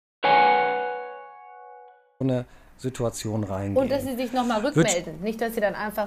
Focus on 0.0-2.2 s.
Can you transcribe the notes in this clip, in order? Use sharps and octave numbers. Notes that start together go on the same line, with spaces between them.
B4 C#5 F#5 G#5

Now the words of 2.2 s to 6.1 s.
eine Situation reingehen. Und dass sie sich nochmal rückmelden. Wird nicht, dass sie dann einfach